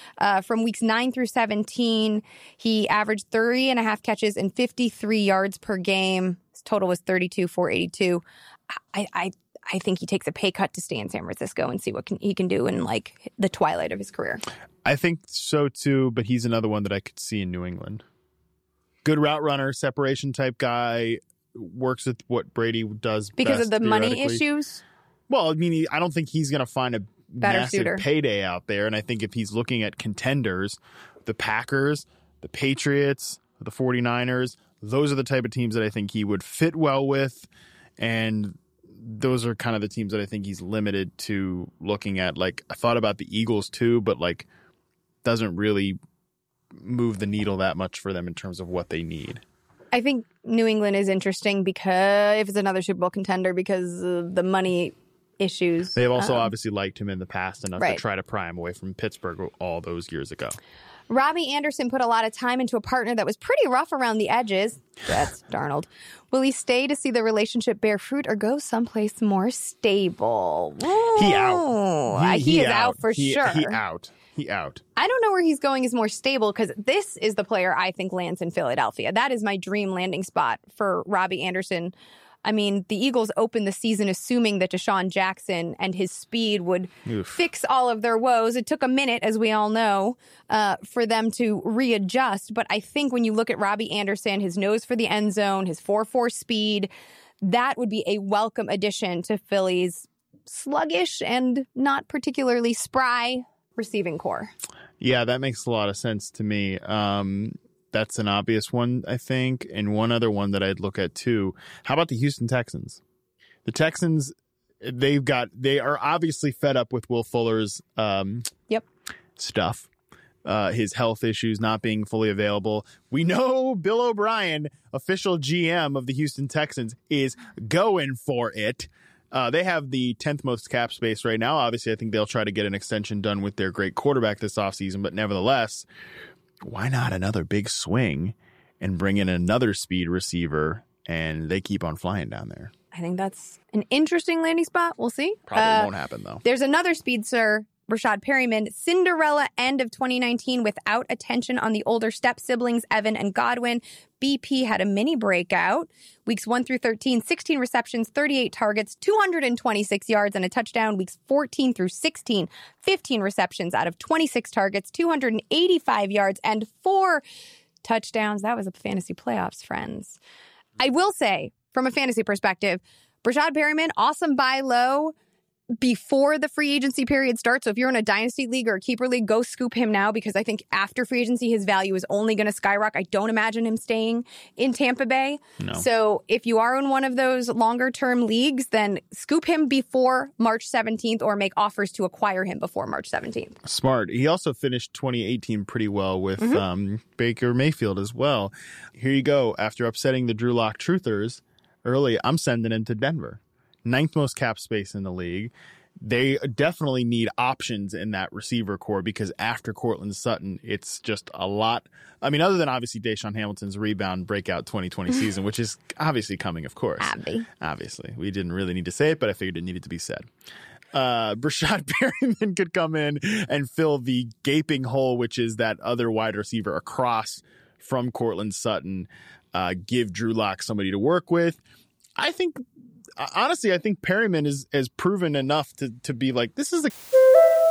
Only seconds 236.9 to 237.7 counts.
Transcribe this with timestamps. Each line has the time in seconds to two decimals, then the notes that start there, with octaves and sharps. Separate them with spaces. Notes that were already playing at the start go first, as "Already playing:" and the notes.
237.13 C5
237.35 E5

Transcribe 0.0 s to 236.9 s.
uh, from weeks 9 through 17. He averaged three and a half catches and 53 yards per game. His total was 32, 482. I, I, I think he takes a pay cut to stay in San Francisco and see what can, he can do in like the twilight of his career. I think so too, but he's another one that I could see in New England. Good route runner, separation type guy, works with what Brady does Because best, of the money issues. Well, I mean, I don't think he's going to find a Better massive suitor. payday out there. And I think if he's looking at contenders, the Packers, the Patriots, the 49ers, those are the type of teams that I think he would fit well with. And those are kind of the teams that I think he's limited to looking at. Like I thought about the Eagles too, but like doesn't really move the needle that much for them in terms of what they need. I think New England is interesting because if it's another Super Bowl contender because of the money issues. They've also Um, obviously liked him in the past enough Right. to try to pry him away from Pittsburgh all those years ago. Robbie Anderson put a lot of time into a partner that was pretty rough around the edges. That's Darnold. Will he stay to see the relationship bear fruit or go someplace more stable? He out. Ooh, uh, he, is out, for He- sure. He out. Out. I don't know where he's going is more stable because this is the player I think lands in Philadelphia. That is my dream landing spot for Robbie Anderson. I mean, the Eagles opened the season assuming that DeSean Jackson and his speed would Oof. fix all of their woes. It took a minute, as we all know, uh, for them to readjust. But I think when you look at Robbie Anderson, his nose for the end zone, his 4 4 speed, that would be a welcome addition to Philly's sluggish and not particularly spry receiving corps. Yeah, that makes a lot of sense to me. Um, that's an obvious one, I think. And one other one that I'd look at too. How about the Houston Texans? The Texans, they've got, they are obviously fed up with Will Fuller's um, Yep. stuff. Uh, his health issues not being fully available. We know Bill O'Brien, official GM of the Houston Texans, is going for it. Uh, they have the 10th most cap space right now. Obviously, I think they'll try to get an extension done with their great quarterback this offseason, but nevertheless, why not another big swing and bring in another speed receiver? And they keep on flying down there. I think that's an interesting landing spot. We'll see. Probably Uh, won't happen though. There's another speedster, Rashad Perriman, Cinderella end of 2019 without attention on the older step siblings, Evan and Godwin. BP had a mini breakout. Weeks 1 through 13, 16 receptions, 38 targets, 226 yards and a touchdown. Weeks 14 through 16, 15 receptions out of 26 targets, 285 yards and four touchdowns. That was a fantasy playoffs, friends. I will say, from a fantasy perspective, Breshad Perriman, awesome buy low before the free agency period starts. So if you're in a dynasty league or a keeper league, go scoop him now because I think after free agency, his value is only going to skyrocket. I don't imagine him staying in Tampa Bay. No. So if you are in one of those longer term leagues, then scoop him before March 17th or make offers to acquire him before March 17th. Smart. He also finished 2018 pretty well with Mm-hmm. um, Baker Mayfield as well. Here you go. After upsetting the Drew Lock Truthers early, I'm sending him to Denver. Ninth most cap space in the league. They definitely need options in that receiver corps because after Courtland Sutton, it's just a lot. I mean, other than obviously DaeSean Hamilton's rebound breakout 2020 season, which is obviously coming, of course. Abby. Obviously. We didn't really need to say it, but I figured it needed to be said uh, Breshad Perriman could come in and fill the gaping hole, which is that other wide receiver across from Courtland Sutton. Uh, give Drew Lock somebody to work with. I think, honestly, I think Perriman is has proven enough to to be like this is a